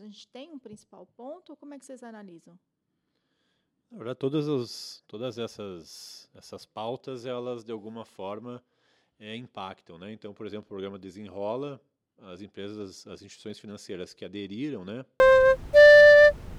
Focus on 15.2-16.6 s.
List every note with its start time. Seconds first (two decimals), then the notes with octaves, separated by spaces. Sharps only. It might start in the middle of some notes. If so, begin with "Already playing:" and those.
Already playing: C5
15.74 D5